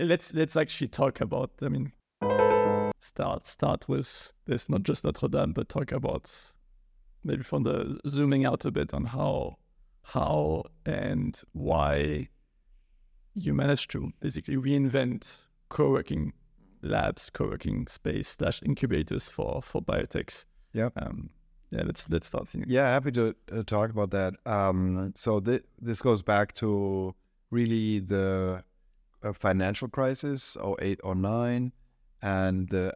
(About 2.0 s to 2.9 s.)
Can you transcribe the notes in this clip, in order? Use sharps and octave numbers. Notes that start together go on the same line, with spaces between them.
G#2 B4
C5
A4 B4
A4 B4
G#2